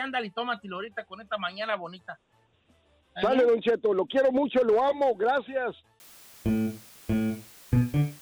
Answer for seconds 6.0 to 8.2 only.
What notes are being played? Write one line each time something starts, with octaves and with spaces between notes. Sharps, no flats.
A2
A2
B2
D3